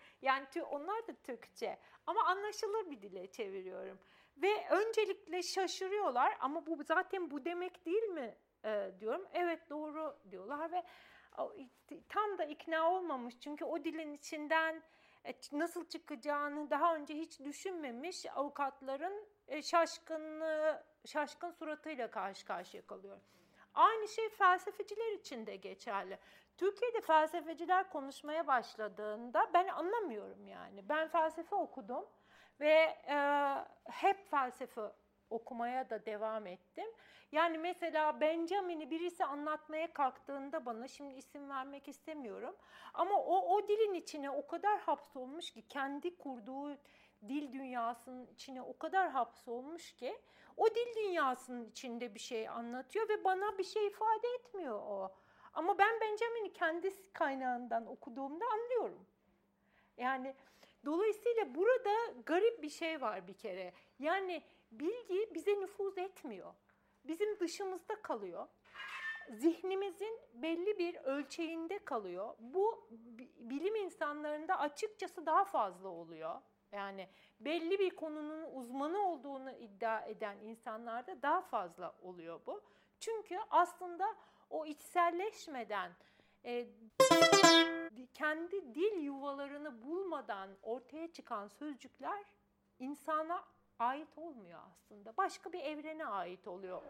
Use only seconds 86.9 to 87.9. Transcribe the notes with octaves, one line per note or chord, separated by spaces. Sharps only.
C5
E4
E5
G4
E4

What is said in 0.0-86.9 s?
yani onlar da Türkçe ama anlaşılır bir dile çeviriyorum. Ve öncelikle şaşırıyorlar ama bu zaten bu demek değil mi e, diyorum. Evet doğru diyorlar ve tam da ikna olmamış çünkü o dilin içinden e, nasıl çıkacağını daha önce hiç düşünmemiş avukatların e, şaşkınlığı, şaşkın suratıyla karşı karşıya kalıyor. Aynı şey felsefeciler için de geçerli. Türkiye'de felsefeciler konuşmaya başladığında ben anlamıyorum yani. Ben felsefe okudum ve e, hep felsefe okumaya da devam ettim. Yani mesela Benjamin'i birisi anlatmaya kalktığında bana, şimdi isim vermek istemiyorum, ama o, o dilin içine o kadar hapsolmuş ki, kendi kurduğu dil dünyasının içine o kadar hapsolmuş ki, o dil dünyasının içinde bir şey anlatıyor ve bana bir şey ifade etmiyor o. Ama ben Benjamin'i kendi kaynağından okuduğumda anlıyorum. Yani dolayısıyla burada garip bir şey var bir kere. Yani bilgi bize nüfuz etmiyor. Bizim dışımızda kalıyor. Zihnimizin belli bir ölçeğinde kalıyor. Bu bilim insanlarında açıkçası daha fazla oluyor. Yani belli bir konunun uzmanı olduğunu iddia eden insanlarda daha fazla oluyor bu. Çünkü aslında o içselleşmeden e,